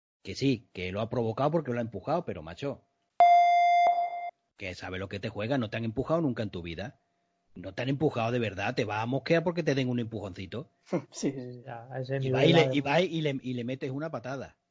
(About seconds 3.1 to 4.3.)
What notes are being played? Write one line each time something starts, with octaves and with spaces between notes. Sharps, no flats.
F5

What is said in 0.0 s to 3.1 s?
Que sí, que lo ha provocado porque lo ha empujado, pero macho,